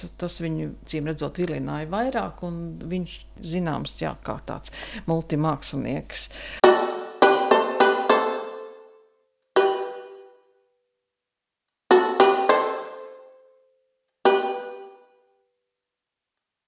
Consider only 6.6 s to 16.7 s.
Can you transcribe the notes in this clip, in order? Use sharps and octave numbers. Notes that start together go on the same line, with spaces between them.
F#4 A4
G4 B4
A4 C5
G4 B4
A4 C5
G4 B4
F#4 A4
G4 B4
A4 C5
G4 B4